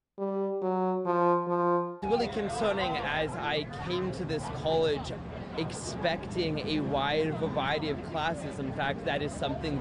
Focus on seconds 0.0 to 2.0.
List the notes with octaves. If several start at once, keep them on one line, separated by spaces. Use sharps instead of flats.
G3
F#3
F3
F3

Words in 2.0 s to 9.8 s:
really concerning as I came to this college expecting a wide variety of classes. In fact, that is something